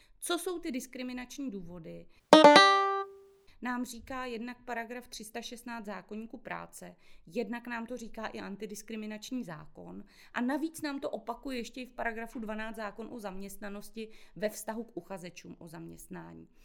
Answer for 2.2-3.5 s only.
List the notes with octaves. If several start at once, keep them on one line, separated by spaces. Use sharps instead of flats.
D#4
D4
G4